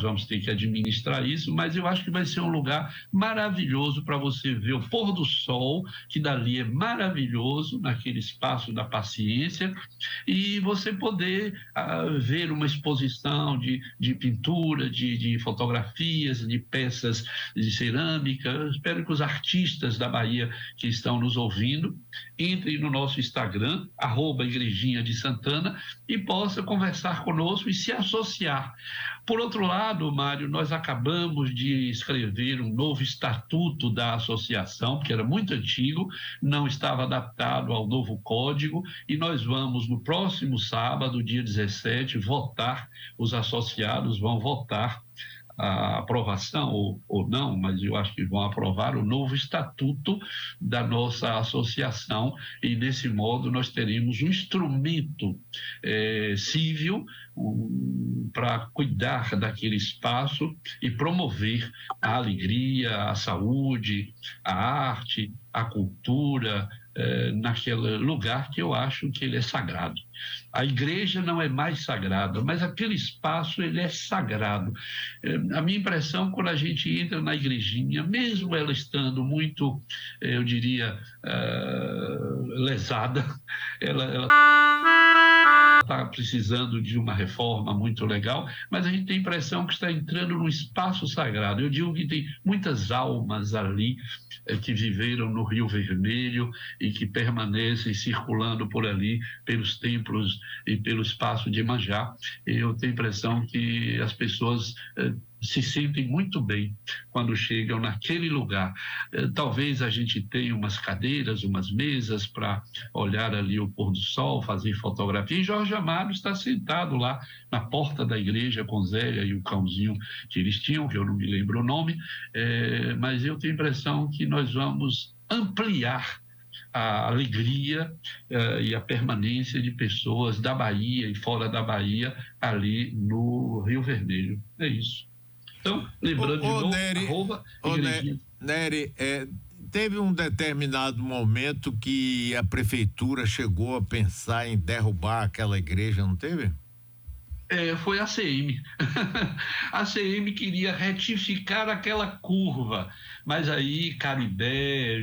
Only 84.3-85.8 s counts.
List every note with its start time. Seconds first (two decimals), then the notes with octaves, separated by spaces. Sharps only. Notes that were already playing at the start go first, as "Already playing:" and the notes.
Already playing: D4
84.85 E4
85.14 E4
85.45 D4